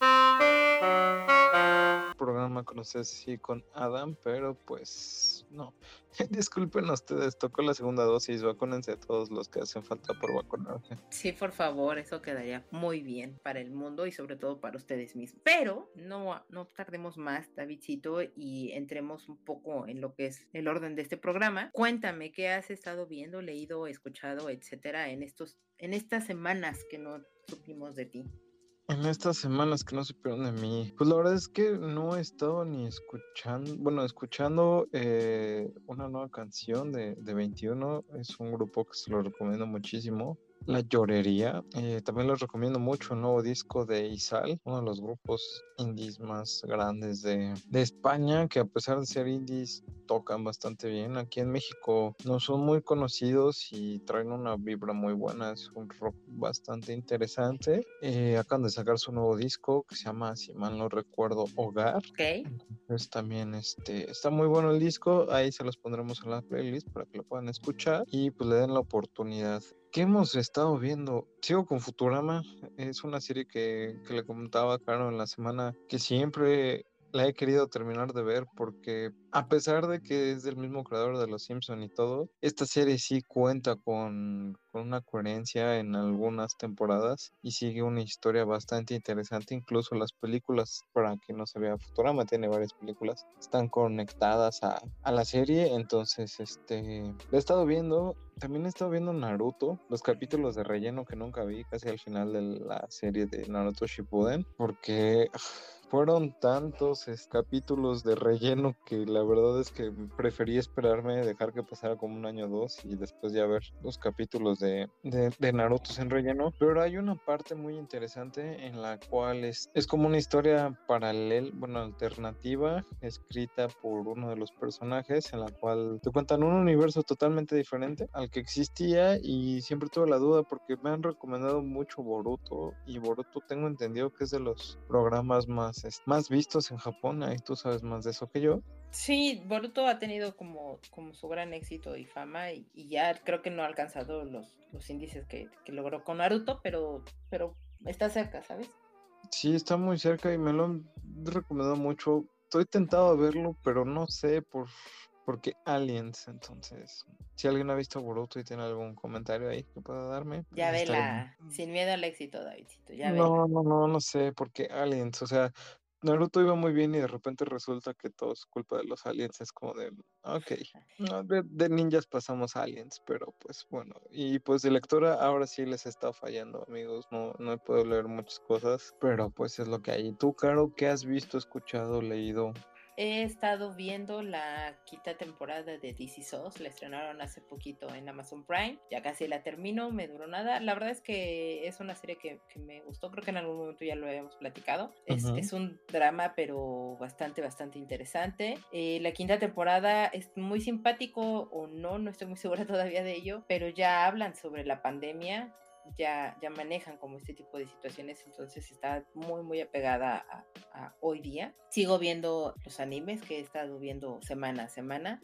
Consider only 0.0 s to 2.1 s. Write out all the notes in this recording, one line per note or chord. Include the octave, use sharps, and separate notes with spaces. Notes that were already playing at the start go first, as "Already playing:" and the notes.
C4
D4
F#3
C#4
F3